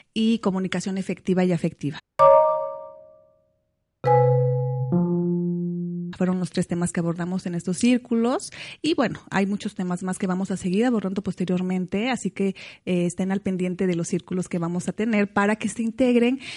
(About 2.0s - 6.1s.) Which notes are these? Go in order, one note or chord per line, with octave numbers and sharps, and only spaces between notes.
C#5 D#5 A#5 D6
C3 B4 G#5
F3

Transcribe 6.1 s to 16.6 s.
Fueron los tres temas que abordamos en estos círculos y bueno, hay muchos temas más que vamos a seguir abordando posteriormente, así que eh, estén al pendiente de los círculos que vamos a tener para que se integren